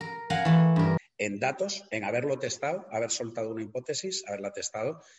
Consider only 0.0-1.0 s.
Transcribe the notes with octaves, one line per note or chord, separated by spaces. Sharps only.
A#4
A#4 F5 F#5 G#5 A#5
E3 A3
G2 A#4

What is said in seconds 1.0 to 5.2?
en datos, en haberlo testado, haber soltado una hipótesis, haberla testado